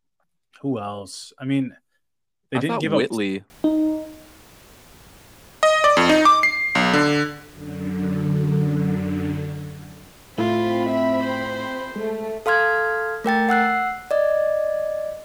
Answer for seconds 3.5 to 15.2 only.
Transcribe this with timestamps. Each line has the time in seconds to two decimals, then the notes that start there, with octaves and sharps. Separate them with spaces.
3.64 D#4
5.63 D#5
5.84 D5
5.97 F2
6.09 D#4
6.25 D6
6.43 C7
6.75 B1
6.93 D3
7.50 F#2 D3
10.38 A2 A3 C4 E4 F4 B5
10.89 E5
11.23 C5
11.96 G#3 A3
12.46 A4 F5 C6 F6 G#6
13.24 A3 A#4 G5 A6
13.49 F#5 E6 F#6 C7
14.11 D5 D#5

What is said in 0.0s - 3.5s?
who else? I mean, they I didn't give Whitley up...